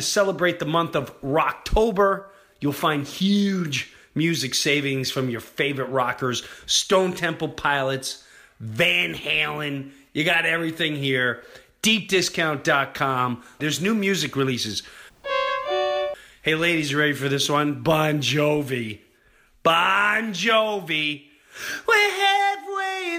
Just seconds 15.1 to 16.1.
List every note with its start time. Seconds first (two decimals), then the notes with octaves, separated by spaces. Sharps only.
15.26 C5 C#5
15.64 F#4 D5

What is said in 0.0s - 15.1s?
to celebrate the month of Rocktober, you'll find huge music savings from your favorite rockers, Stone Temple Pilots, Van Halen. You got everything here. DeepDiscount.com. There's new music releases.